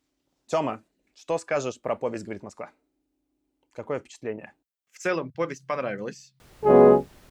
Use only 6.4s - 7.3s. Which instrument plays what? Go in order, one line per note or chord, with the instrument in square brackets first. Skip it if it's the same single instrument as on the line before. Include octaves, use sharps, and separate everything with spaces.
[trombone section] C#2 C#3 F#3 G#3 B3 G#4